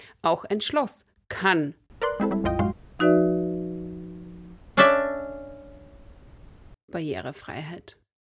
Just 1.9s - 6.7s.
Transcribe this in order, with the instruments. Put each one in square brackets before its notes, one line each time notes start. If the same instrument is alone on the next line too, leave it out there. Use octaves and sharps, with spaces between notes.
[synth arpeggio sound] A#4 B4 D5 C6 F#6
G#3 C4 E4 A4
G3 E4
A#1 F2 F4 D#5 G5
F#2 A2 G#3 F#4 F5 C6
[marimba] F3 D#4 F#4 B4 D5 E5
[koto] C#4 D4 A4 D5 E5 A5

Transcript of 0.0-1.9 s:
auch ein Schloss kann